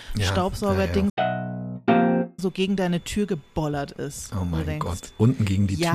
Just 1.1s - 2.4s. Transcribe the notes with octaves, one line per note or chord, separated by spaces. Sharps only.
B1 D#5 E5 F#5
F3 A#3 C4 F4 G4